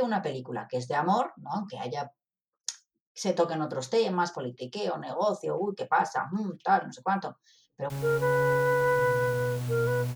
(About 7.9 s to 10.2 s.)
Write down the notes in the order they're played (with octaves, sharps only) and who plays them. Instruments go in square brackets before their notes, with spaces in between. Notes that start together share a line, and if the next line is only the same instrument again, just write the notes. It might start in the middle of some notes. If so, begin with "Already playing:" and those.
Already playing: [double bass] C#3
[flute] A#4
B4
[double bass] B2
[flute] A#4
B4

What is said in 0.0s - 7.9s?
una película que es de amor, ¿no? Aunque haya se toquen otros temas, politiqueo, negocio, uy, ¿qué pasa? Mm, tal, no sé cuánto. Pero